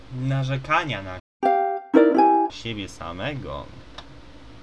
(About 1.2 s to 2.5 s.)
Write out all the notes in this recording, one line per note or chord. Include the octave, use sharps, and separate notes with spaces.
G4 F5
D#4 E4 A#4 D5
E4 G4 G#5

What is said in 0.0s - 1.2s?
narzekania na